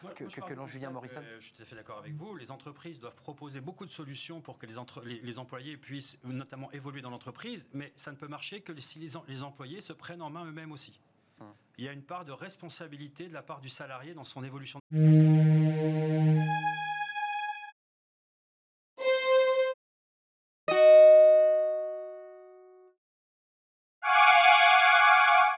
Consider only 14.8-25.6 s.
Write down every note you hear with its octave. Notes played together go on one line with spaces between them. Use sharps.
D#3
G#5
C5
F#4 D#5
F5 F#5 G#5 C#6 D6